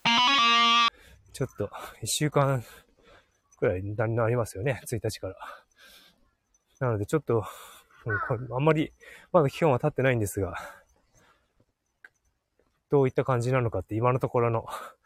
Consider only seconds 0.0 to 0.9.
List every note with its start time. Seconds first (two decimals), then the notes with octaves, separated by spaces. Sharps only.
0.07 A#3
0.17 B3
0.27 C#4
0.38 A#3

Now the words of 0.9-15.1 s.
ちょっと、一週間くらいになりますよね。1日から。なので、ちょっと、あんまり、まだ期間は経ってないんですが、どういった感じなのかって今のところの